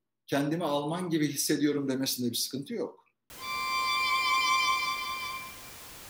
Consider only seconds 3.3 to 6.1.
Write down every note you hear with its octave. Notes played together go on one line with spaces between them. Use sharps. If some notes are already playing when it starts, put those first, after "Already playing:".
C6 D6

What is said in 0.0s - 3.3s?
kendimi Alman gibi hissediyorum demesinde bir sıkıntı yok.